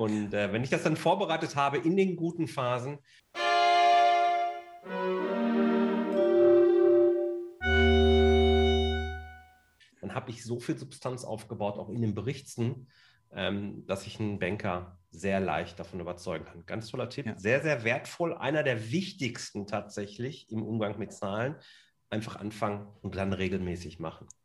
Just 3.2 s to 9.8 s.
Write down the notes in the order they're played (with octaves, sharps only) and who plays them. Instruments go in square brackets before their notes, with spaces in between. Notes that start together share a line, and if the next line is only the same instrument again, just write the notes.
[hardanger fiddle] F4 G#4 [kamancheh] D5 [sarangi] F5
[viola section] F#3 B4
G3 A#3 D#4
[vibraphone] F4 D5 [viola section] G4
[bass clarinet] D#2 [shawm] F#5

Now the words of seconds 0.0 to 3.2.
Und äh, wenn ich das dann vorbereitet habe in den guten Phasen,